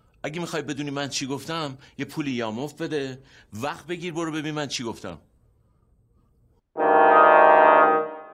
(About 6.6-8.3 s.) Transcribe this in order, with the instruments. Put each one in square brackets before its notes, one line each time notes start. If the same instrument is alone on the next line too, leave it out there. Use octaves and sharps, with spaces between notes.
[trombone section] D2 G2 D#3